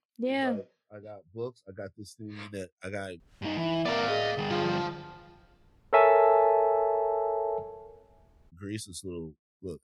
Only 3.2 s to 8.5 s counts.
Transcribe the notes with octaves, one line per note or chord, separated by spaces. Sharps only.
G2 D#4
E3 E5
B3 A#4 D5 F5
G#4 D#5
D3 G3
F3 F4
A4 A#4 C#5 E5 G#5 A5